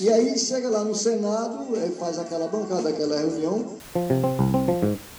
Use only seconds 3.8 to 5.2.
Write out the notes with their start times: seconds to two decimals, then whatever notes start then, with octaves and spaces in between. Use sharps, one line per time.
3.95 F3
4.10 C3
4.24 C4
4.39 C2
4.54 C4
4.68 F3
4.83 G#2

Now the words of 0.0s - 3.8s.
E aí chega lá no Senado, é, faz aquela bancada, aquela reunião,